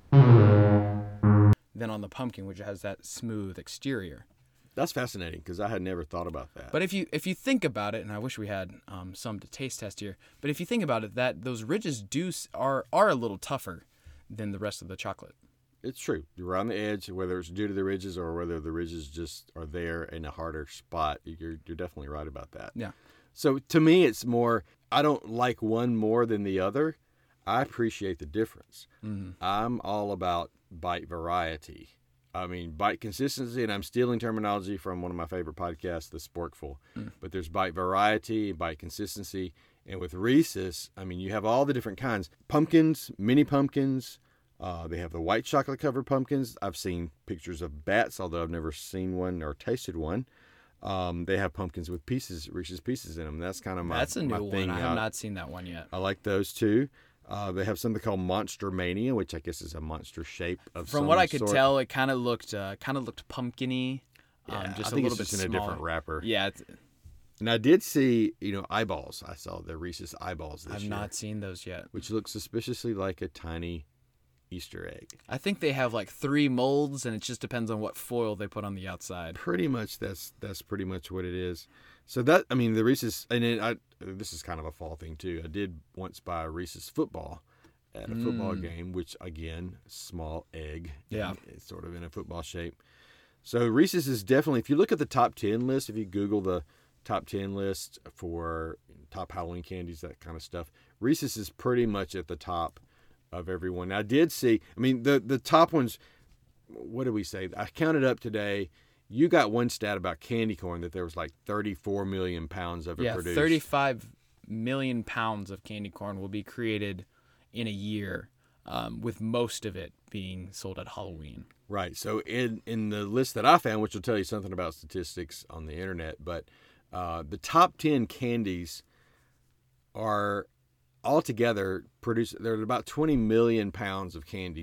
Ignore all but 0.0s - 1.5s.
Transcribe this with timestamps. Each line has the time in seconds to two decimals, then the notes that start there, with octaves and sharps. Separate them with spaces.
0.12 C#3
0.21 B2
0.29 A#2
0.37 G#2
1.23 G#2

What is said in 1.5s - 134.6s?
than on the pumpkin, which has that smooth exterior. That's fascinating because I had never thought about that. But if you if you think about it, and I wish we had um, some to taste test here, but if you think about it, that those ridges do are are a little tougher than the rest of the chocolate. It's true. You're on the edge, whether it's due to the ridges or whether the ridges just are there in a harder spot. You're you're definitely right about that. Yeah. So to me, it's more. I don't like one more than the other. I appreciate the difference. I'm all about bite variety. I mean, bite consistency, and I'm stealing terminology from one of my favorite podcasts, The Sporkful. But there's bite variety, bite consistency, and with Reese's, I mean, you have all the different kinds: pumpkins, mini pumpkins. Uh, they have the white chocolate covered pumpkins. I've seen pictures of bats, although I've never seen one or tasted one. Um, they have pumpkins with pieces, Reese's pieces in them. That's kind of my That's a new thing. one. I have Uh, not seen that one yet. I like those too. Uh, they have something called Monster Mania, which I guess is a monster shape of. From what I could sort. tell, it kind of looked uh, kind of looked pumpkiny. Yeah, um, just I a think little it's bit just in a different wrapper. Yeah, And I did see, you know, eyeballs. I saw the Reese's eyeballs this year. I've year, not seen those yet. which look suspiciously like a tiny Easter egg. I think they have like three molds, and it just depends on what foil they put on the outside. Pretty much, that's that's pretty much what it is. So that I mean, the Reese's, and then I this is kind of a fall thing too. I did once buy a Reese's football at a football mm. game, which again, small egg, Yeah. it's sort of in a football shape. So Reese's is definitely. If you look at the top ten list, if you Google the top ten list for top Halloween candies, that kind of stuff, Reese's is pretty much at the top of everyone. Now, I did see. I mean, the the top ones. What did we say? I counted up today. You got one stat about candy corn that there was like 34 million pounds of it Yeah, produced. 35 million pounds of candy corn will be created in a year, um, with most of it being sold at Halloween. Right. So in in the list that I found, which will tell you something about statistics on the internet, but uh, the top ten candies are altogether produce. There are about 20 million pounds of candy.